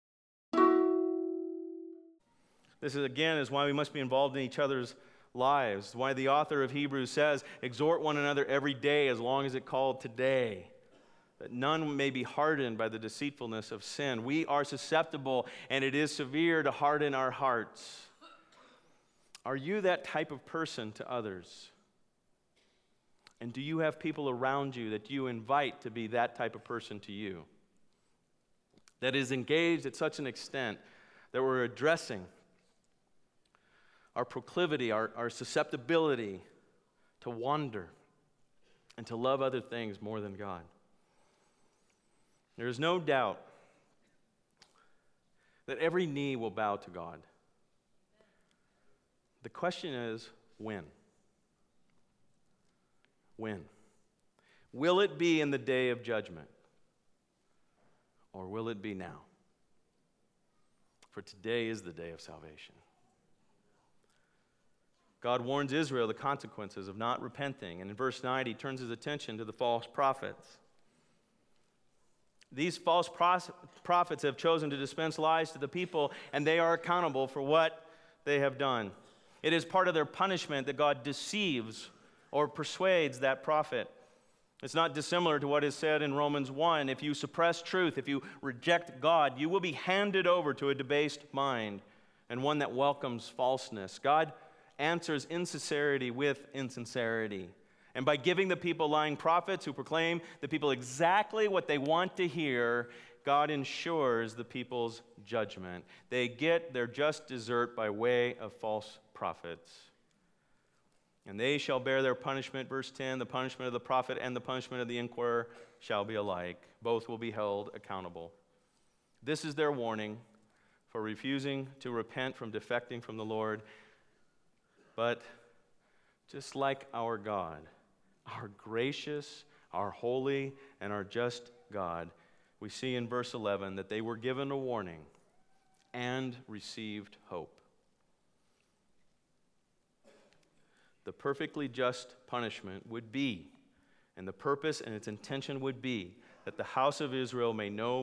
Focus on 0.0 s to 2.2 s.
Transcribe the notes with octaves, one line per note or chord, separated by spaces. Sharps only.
E4 F#4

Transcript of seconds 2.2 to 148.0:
This is again is why we must be involved in each other's lives. Why the author of Hebrews says, exhort one another every day as long as it called today that none may be hardened by the deceitfulness of sin. We are susceptible, and it is severe to harden our hearts. Are you that type of person to others? And do you have people around you that you invite to be that type of person to you? That is engaged at such an extent that we're addressing our proclivity, our, our susceptibility to wander and to love other things more than God. There is no doubt that every knee will bow to God. The question is when? When? Will it be in the day of judgment? Or will it be now? For today is the day of salvation. God warns Israel the consequences of not repenting. And in verse 9, he turns his attention to the false prophets. These false prophets have chosen to dispense lies to the people, and they are accountable for what they have done. It is part of their punishment that God deceives or persuades that prophet. It's not dissimilar to what is said in Romans 1. If you suppress truth, if you reject God, you will be handed over to a debased mind and one that welcomes falseness. God answers insincerity with insincerity. And by giving the people lying prophets who proclaim the people exactly what they want to hear, God ensures the people's judgment. They get their just desert by way of false prophets. And they shall bear their punishment, verse 10 the punishment of the prophet and the punishment of the inquirer shall be alike. Both will be held accountable. This is their warning for refusing to repent from defecting from the Lord. But just like our God, our gracious, our holy, and our just God, we see in verse 11 that they were given a warning and received hope. The perfectly just punishment would be, and the purpose and its intention would be, that the house of Israel may no